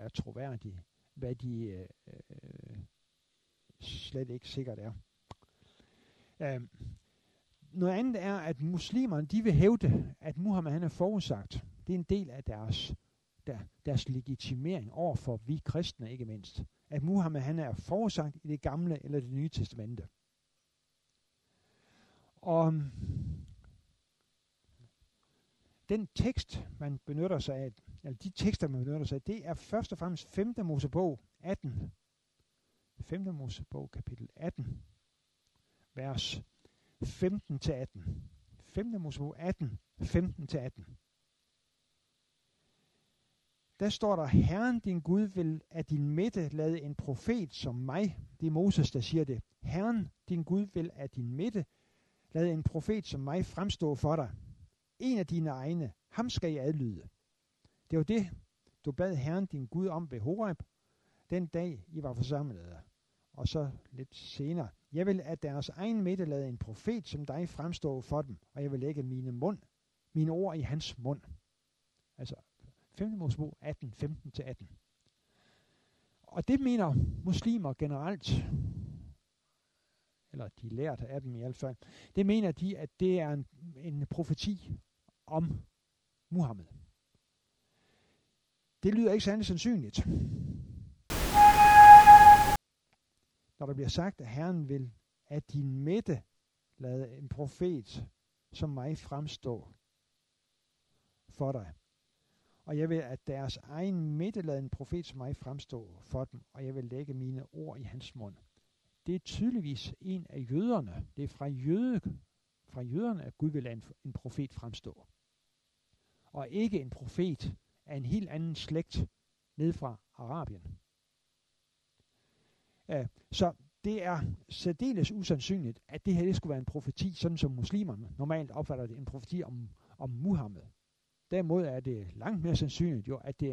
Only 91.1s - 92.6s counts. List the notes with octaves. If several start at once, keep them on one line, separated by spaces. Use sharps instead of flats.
G#5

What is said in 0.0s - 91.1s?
er troværdige, hvad de øh, øh slet ikke sikkert er. Øh, noget andet er, at muslimerne de vil hævde, at Muhammed han er forudsagt. Det er en del af deres, der, deres legitimering over for vi kristne ikke mindst. At Muhammed han er forsagt i det gamle eller det nye testamente. Og øhm, den tekst, man benytter sig af, eller de tekster, man benytter sig af, det er først og fremmest 5. Mosebog 18. 5. Mosebog kapitel 18, vers 15-18. 5. Mosebog 18, 15-18. Der står der, Herren din Gud vil af din midte lade en profet som mig. Det er Moses, der siger det. Herren din Gud vil af din midte lade en profet som mig fremstå for dig. En af dine egne, ham skal jeg adlyde. Det var det, du bad Herren din Gud om ved Horeb, den dag I var forsamlet. Og så lidt senere, jeg vil af deres egen midte lade en profet som dig fremstå for dem, og jeg vil lægge mine mund, mine ord i hans mund. Altså 5. Mosebog 18, 15-18. Og det mener muslimer generelt, eller de lærte af dem i hvert fald, det mener de, at det er en, en profeti om Muhammed. Det lyder ikke særlig sandsynligt.